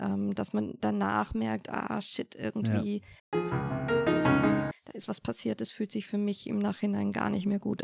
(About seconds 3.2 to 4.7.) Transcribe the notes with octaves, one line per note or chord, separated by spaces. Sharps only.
F3 G#4
C#2
C3
A#3 A#4
F3 D#4
C#2 C#4
G#3 D#4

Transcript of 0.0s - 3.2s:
Ähm, dass man danach merkt, ah shit, irgendwie, ja.